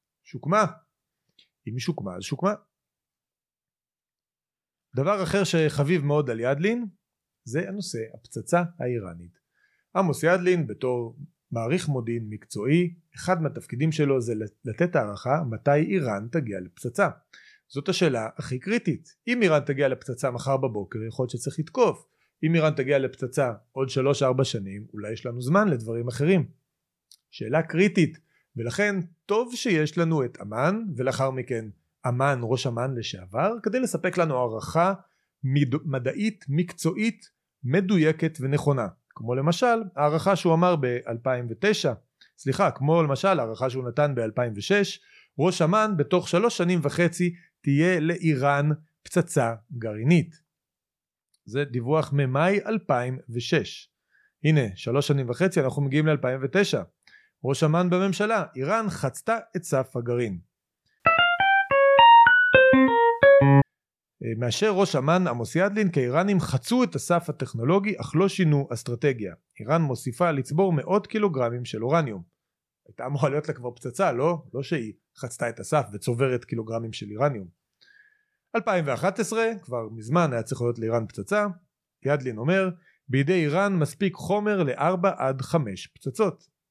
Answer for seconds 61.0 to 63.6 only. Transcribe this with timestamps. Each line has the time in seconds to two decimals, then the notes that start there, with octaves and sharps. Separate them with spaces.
61.06 E5
61.19 F5
61.40 G5
61.71 C#5
61.99 A#5
62.27 F#6
62.55 C5
62.73 C4
62.88 A#4
63.23 C#5
63.41 C#3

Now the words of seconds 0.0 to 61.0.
שוקמה. אם היא שוקמה אז שוקמה. דבר אחר שחביב מאוד על ידלין זה הנושא הפצצה האיראנית. עמוס ידלין בתור מעריך מודיעין מקצועי אחד מהתפקידים שלו זה לתת הערכה מתי איראן תגיע לפצצה זאת השאלה הכי קריטית אם איראן תגיע לפצצה מחר בבוקר יכול להיות שצריך לתקוף אם איראן תגיע לפצצה עוד 3-4 שנים אולי יש לנו זמן לדברים אחרים. שאלה קריטית. ולכן טוב שיש לנו את אמ"ן ולאחר מכן אמ"ן ראש אמ"ן לשעבר כדי לספק לנו הערכה מדעית מקצועית מדויקת ונכונה. כמו למשל הערכה שהוא אמר ב-2009 סליחה כמו למשל הערכה שהוא נתן ב-2006 ראש אמ"ן בתוך שלוש שנים וחצי תהיה לאיראן פצצה גרעינית זה דיווח ממאי 2006 הנה שלוש שנים וחצי אנחנו מגיעים ל-2009 ראש אמ"ן בממשלה איראן חצתה את סף הגרעין.